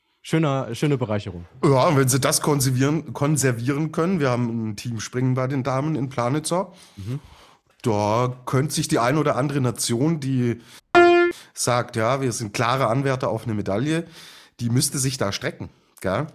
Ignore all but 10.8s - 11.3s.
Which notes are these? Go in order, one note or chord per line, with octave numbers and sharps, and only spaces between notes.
F4